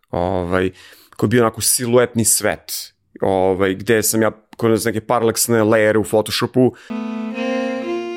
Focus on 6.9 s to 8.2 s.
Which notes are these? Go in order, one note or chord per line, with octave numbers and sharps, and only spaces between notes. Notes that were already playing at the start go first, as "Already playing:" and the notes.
Already playing: A3 B3
A#3 C4
F4